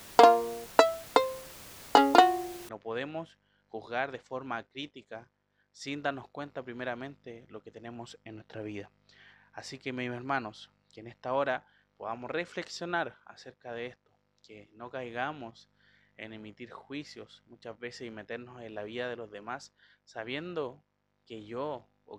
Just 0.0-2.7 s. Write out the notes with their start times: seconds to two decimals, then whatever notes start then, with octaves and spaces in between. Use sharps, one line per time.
0.19 A#3 F4
0.79 E5
1.16 C5
1.95 C#4 G#4
2.15 F4 F#4